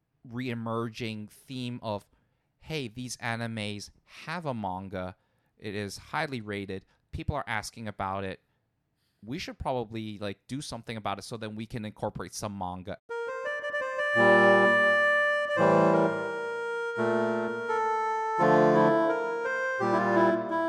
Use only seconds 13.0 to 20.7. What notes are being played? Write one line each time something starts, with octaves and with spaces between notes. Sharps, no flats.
A#4
C5
D5
D5
D5
C5
D5
A#2 G3
D5
A2 E3 G3 C5
A#4
A#2 A3
A4
D3 F3 A3 F4
E4
A#4
C5
A#2 G3 G4
E4
F4
E4
E4